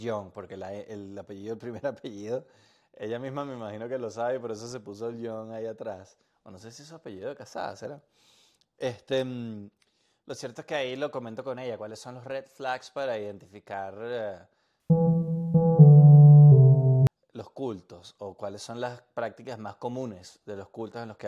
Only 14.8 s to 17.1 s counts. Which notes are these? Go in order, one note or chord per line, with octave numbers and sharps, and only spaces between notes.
E3
E3
D3
C3